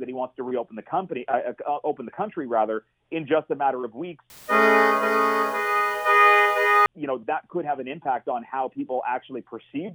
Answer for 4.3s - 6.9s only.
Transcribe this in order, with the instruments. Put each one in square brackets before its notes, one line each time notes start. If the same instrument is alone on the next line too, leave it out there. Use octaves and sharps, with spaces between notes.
[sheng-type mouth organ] A3 C#4 G#4 B4 D#5
A3 C#4 G#4 B4 D#5
G#4 B4 D#5
G#4 B4 D#5
G#4 B4 D#5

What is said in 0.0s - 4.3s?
that he wants to reopen the company, uh, uh, open the country rather, in just a matter of weeks.